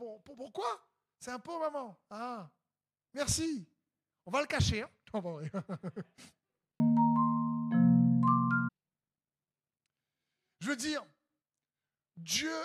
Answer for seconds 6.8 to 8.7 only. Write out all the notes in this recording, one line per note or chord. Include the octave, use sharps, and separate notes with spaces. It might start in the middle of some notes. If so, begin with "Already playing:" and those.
Already playing: D#3 A#3
A#5
C6
C3 F3 A#3
C6
D6
F6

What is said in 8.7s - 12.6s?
Je veux dire, Dieu